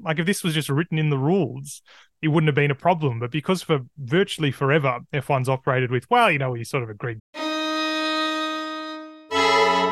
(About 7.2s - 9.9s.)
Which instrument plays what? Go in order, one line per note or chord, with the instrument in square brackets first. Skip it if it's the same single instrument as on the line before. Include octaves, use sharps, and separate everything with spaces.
[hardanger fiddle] D#4 D#6
[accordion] F#2 A4 B5 [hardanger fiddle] G#4 E5